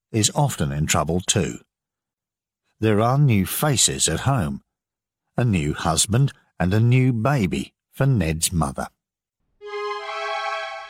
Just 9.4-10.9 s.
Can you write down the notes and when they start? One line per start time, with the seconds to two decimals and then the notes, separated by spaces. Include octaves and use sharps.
9.60 G#4 C6
9.97 E5 G5 G#5 C#6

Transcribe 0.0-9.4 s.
is often in trouble too. There are new faces at home, a new husband and a new baby for Ned's mother.